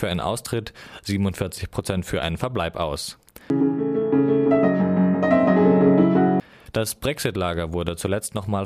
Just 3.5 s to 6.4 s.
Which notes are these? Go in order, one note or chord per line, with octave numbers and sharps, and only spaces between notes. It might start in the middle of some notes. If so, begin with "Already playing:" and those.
Already playing: C#3 E3
C#3
A3
A3
C#3
A3
C#3
E5
F#3 D#5
F#2
F#2
F#2
D#5
C4 E5
F#3 D#5
G#4
C#3 A4
C#3 G#4
F#3 E4
C#3 F#4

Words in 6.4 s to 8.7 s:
Das Brexit-Lager wurde zuletzt nochmal